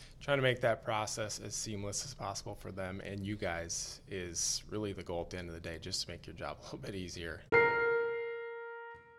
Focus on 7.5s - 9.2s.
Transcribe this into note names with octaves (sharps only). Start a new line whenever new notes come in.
A#4 C7